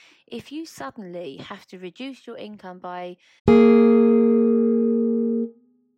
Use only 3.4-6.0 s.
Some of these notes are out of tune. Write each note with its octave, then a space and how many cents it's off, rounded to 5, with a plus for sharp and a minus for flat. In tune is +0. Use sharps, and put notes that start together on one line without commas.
A#3 -10 G#4 +0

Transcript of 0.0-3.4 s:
if you suddenly have to reduce your income by